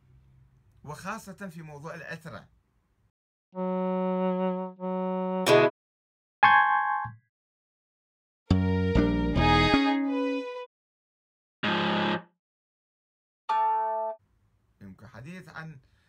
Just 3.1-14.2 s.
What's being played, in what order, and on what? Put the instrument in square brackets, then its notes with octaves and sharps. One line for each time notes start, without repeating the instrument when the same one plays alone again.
[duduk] F#3
F#3
[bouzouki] B2 D3 G#3 [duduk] E4
[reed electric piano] G#5 A5 C6 C#6 G6 G#6
[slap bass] F#2 [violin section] A#4
[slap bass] A#1 G3 D4
[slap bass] E1 E2 [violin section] D#4 G#4
[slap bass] C#4
[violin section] B4
[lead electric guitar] G#2 F3
[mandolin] A3 A5 D6 F6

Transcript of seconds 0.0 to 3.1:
وخاصة في موضوع العترة.